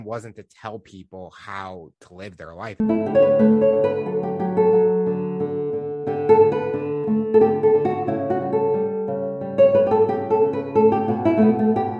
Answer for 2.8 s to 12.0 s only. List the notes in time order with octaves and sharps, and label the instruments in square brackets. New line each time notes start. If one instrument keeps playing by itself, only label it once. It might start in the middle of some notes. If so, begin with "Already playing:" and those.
Already playing: [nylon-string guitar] A3
E4
D3 G4
C#5
B4
A3 B4
C#5
D3
B4
F#3 A4
G4
F#3 G4
A4
F#3
D3
D3
D3
D3 G4
A4
D3
B4
D3
A3
A4
D3 G4
A4
D3
F#4
C#3 E4
F#4
G3
A4
G3
C#3
G3
C#5
G3 B4
G4
A4
C#3 G4
A4
C#3
B4
A3 A4
G4
B2 F#4
E4
A3
B2 B3
A3
B2 G4